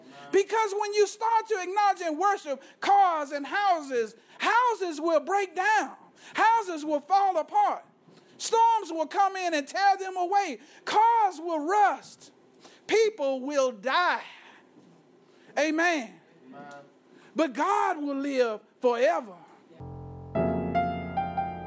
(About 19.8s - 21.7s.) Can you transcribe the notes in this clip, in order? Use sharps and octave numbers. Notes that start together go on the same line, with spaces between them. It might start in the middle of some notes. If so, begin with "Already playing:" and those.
Already playing: F1
F2 C#3 F#3 A#3 E5
F5
G5
G5